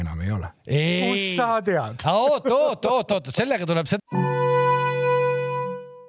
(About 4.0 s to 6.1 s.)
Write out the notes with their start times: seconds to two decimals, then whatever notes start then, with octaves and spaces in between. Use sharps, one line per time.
4.12 C#3 F#3 B4 A5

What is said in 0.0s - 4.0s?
enam ei ole. kust sa tead? oot, oot, oot, oot, sellega tuleb, see